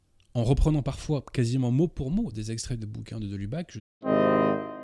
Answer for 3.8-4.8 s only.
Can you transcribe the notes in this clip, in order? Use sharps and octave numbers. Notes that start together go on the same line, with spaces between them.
G#1 G#2 C3 C4 E4 D#5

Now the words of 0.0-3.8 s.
en reprenant parfois quasiment mot pour mot des extraits de bouquins de De Lubac, je